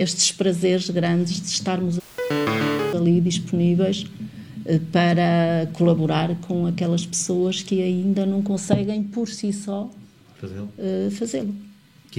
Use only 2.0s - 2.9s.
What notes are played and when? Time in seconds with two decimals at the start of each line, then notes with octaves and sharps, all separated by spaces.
2.18 B4
2.30 D3
2.47 A2
2.61 D3
2.79 G#4